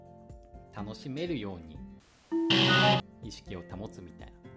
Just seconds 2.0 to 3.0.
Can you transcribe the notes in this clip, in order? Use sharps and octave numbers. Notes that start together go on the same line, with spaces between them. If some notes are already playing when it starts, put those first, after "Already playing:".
E4
C2 F#3
D#6 F#6
D#5 G#5